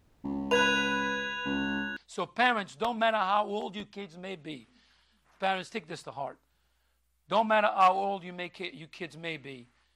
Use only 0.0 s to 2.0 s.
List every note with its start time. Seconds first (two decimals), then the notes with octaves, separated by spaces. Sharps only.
0.24 C#2
0.51 B4 F#6 G#6 F7
1.45 C#2